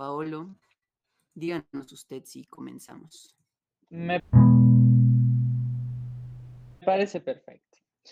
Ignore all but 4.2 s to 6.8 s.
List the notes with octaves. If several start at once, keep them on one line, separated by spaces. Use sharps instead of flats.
B2 G#3 B3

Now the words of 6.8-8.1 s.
parece perfecto.